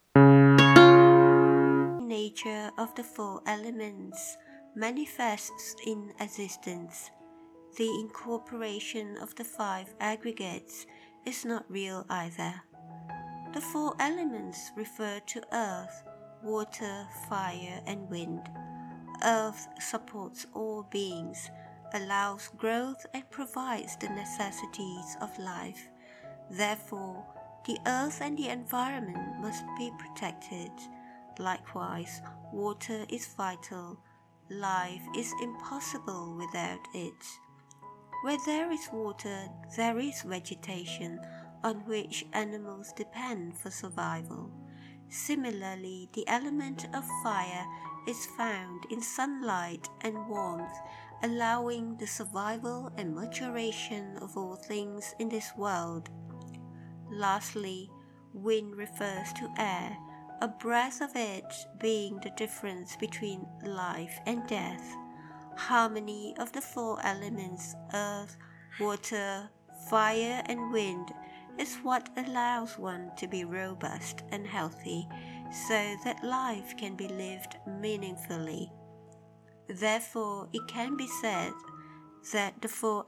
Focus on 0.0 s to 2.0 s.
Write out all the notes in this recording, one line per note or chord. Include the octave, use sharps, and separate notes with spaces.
C#3
C#5
F4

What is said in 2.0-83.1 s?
nature of the four elements manifests in existence. The incorporation of the five aggregates is not real either. The four elements refer to earth, water, fire, and wind. Earth supports all beings, allows growth, and provides the necessities of life. Therefore, the earth and the environment must be protected. Likewise, water is vital. Life is impossible without it. Where there is water, there is vegetation on which animals depend for survival. Similarly, the element of fire is found in sunlight and warmth, allowing the survival and maturation of all things in this world. Lastly, wind refers to air, a breath of it being the difference between life and death. Harmony of the four elements earth, water, fire, and wind is what allows one to be robust and healthy so that life can be lived meaningfully. Therefore, it can be said that the four